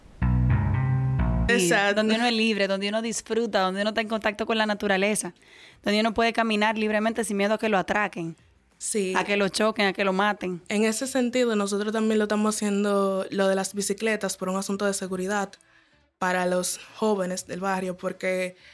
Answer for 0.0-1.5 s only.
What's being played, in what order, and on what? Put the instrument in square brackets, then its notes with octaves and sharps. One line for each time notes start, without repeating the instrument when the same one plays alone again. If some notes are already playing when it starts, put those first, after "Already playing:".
[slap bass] B1
C#2 G2 A#2
C3
A#1